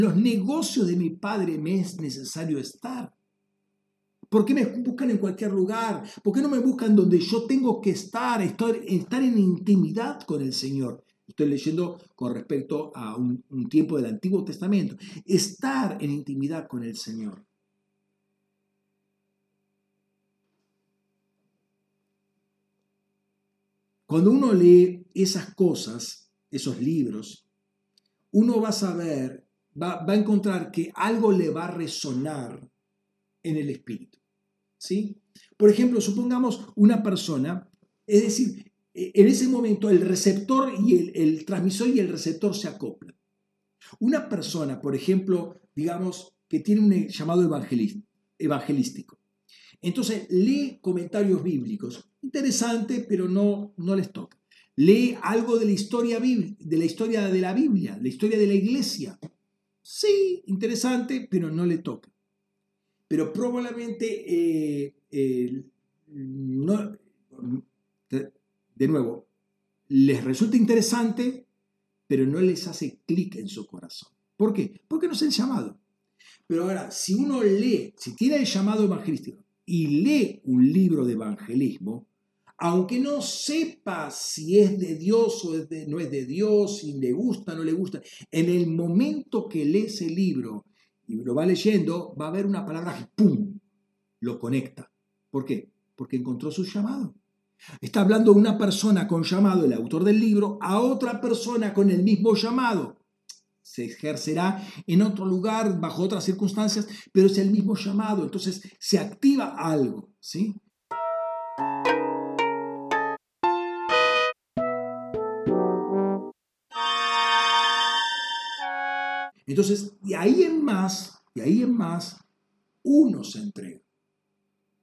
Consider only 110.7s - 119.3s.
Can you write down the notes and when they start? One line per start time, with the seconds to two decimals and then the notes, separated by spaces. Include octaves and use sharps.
110.91 A#4 E5
111.58 C#3 A5
111.85 D#4 A#4 B4
112.39 A#4
112.91 A4 D#5 G#5
113.43 F4 A5
113.89 B4 D#5
114.57 B3 E5
115.14 A4
115.46 F#3 B3 D#4 G4
115.89 G3
116.75 A#3 A#5 C#6 D#6 G6 A6
118.59 C#4 F#5 G#5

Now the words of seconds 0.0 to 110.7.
los negocios de mi Padre me es necesario estar. ¿Por qué me buscan en cualquier lugar? ¿Por qué no me buscan donde yo tengo que estar, estar, estar en intimidad con el Señor? Estoy leyendo con respecto a un, tiempo del Antiguo Testamento. Estar en intimidad con el Señor. Cuando uno lee esas cosas, esos libros, uno va a saber, va, va, a encontrar que algo le va a resonar en el espíritu. ¿sí? Por ejemplo, supongamos una persona, es decir, en ese momento el receptor y el, transmisor y el receptor se acoplan. Una persona, por ejemplo, digamos, que tiene un llamado evangelístico. Entonces lee comentarios bíblicos Interesante, pero no, no les toca. Lee algo de la, historia, de la historia de la Biblia, la historia de la iglesia. Sí, interesante, pero no le toca. Pero probablemente, eh, no, de nuevo, les resulta interesante, pero no les hace clic en su corazón. ¿Por qué? Porque no es el llamado. Pero ahora, si uno lee, si tiene el llamado evangelístico y lee un libro de evangelismo, aunque no sepa si es de Dios o no es de Dios, si le gusta o no le gusta, en el momento que lee ese libro y lo va leyendo, va a haber una palabra que ¡pum! lo conecta. ¿Por qué? Porque encontró su llamado. Está hablando una persona con llamado, el autor del libro, a otra persona con el mismo llamado. Se ejercerá en otro lugar, bajo otras circunstancias, pero es el mismo llamado. Entonces se activa algo, ¿sí?